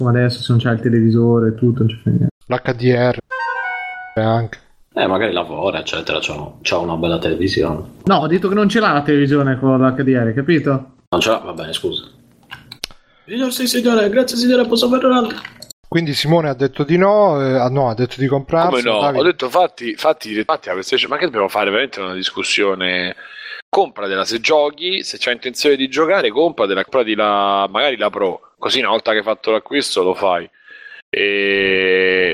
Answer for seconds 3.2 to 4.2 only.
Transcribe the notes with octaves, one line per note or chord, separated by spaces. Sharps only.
C5
A#5
B4
G5
F#5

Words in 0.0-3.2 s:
come adesso, se non c'è il televisore e tutto, non fa niente. L'HDR